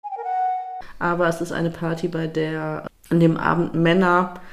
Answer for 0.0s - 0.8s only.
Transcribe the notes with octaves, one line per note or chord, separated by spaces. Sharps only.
G#5
G5
A#4
F#5